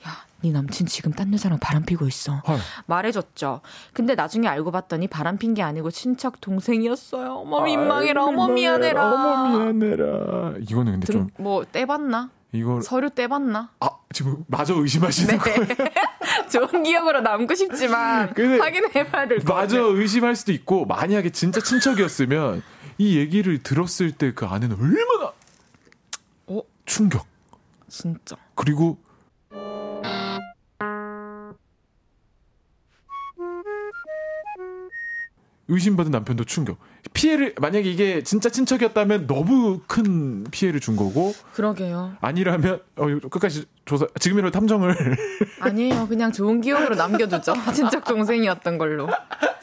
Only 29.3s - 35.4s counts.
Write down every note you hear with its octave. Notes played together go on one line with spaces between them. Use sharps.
D2 G2 G#3 D5
A#2 G3 F5
G#3
C#6
F4
G#4
F6
D#5
G#5
F#4
A#6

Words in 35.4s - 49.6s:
의심받은 남편도 충격. 피해를 만약에 이게 진짜 친척이었다면 너무 큰 피해를 준 거고. 그러게요. 아니라면 어 끝까지 조사 지금이라도 탐정을 아니에요. 그냥 좋은 기억으로 남겨두죠. 친척 동생이었던 걸로.